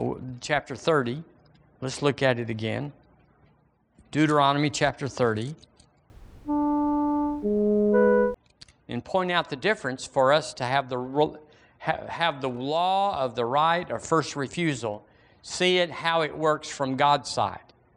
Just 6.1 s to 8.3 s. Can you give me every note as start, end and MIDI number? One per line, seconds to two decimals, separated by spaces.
6.47 7.44 62
7.44 8.27 56
7.93 8.31 71